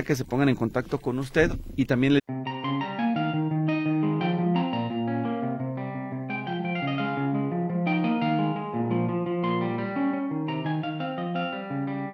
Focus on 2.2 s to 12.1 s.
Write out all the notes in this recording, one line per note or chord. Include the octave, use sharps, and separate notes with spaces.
C3
C3 A#5
C#3 C6
G3 A#5
A#3 G#5
D#3 F5
D#3
D#3
D#4 D#5
D#3
G#3
F3 G5
F3
C4 A#5
A#2 A#5
A#2
C#4
A#3
C3
C3
G3
C3
C3
G#3 G5
F3 G5
F3 G5
F5
C#3
D#5
G#3 F5
C#3
G#3
F3
F3
D#4 G5
A#3 D#5
D#3 F5
G#3
G#3
A#2
F3
F3
F3
A#2 C6
G3
G3
C#4
C#4
D#3
C3 A#5
D#3 G#5
D#3 F5
C4 F5
F3 D#5
C4 F5
G3
C#3
G3